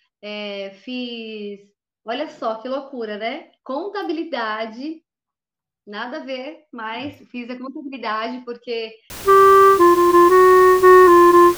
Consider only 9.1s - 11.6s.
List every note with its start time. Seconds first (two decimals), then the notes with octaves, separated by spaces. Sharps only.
9.27 G4
9.79 F4
9.96 F4
10.13 F4
10.30 F#4
10.82 F#4
11.07 F4
11.33 F4